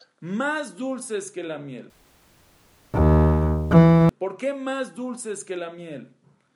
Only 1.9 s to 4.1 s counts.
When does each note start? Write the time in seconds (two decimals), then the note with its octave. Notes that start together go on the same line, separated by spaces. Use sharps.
2.93 D#2
3.70 E3